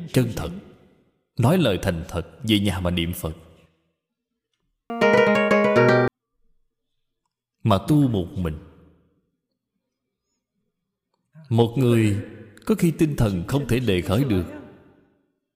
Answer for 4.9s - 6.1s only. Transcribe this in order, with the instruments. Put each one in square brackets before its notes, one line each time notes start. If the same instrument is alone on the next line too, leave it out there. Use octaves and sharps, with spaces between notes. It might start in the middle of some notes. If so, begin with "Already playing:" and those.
Already playing: [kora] A#3
G#3 A#4
A#4 B4
G#3
C#5
G#3 C#5
B4
B2 A#4
G4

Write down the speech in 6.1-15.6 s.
mà tu một mình. Một người có khi tinh thần không thể đề khởi được,